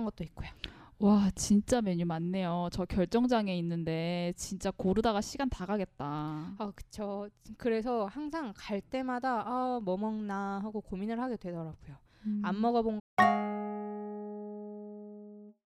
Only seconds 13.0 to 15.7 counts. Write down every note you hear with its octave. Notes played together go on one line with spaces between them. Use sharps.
G#3 F5 F#5 C#6 A#6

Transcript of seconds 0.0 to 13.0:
것도 있고요. 와 진짜 메뉴 많네요. 저 결정장애 있는데 진짜 고르다가 시간 다 가겠다. 아, 그쵸. 그래서 항상 갈 때마다 아, 뭐 먹나 하고 고민을 하게 되더라고요. 음. 안 먹어본